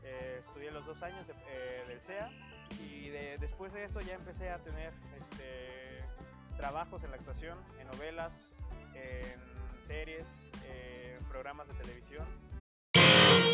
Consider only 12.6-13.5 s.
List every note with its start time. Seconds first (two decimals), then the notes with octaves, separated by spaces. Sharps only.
12.96 F3 D#4 A#4 C5
13.30 A#4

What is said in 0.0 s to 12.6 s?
Eh, estudié los dos años eh, del SEA y de, después de eso ya empecé a tener este, trabajos en la actuación, en novelas, en series, eh, programas de televisión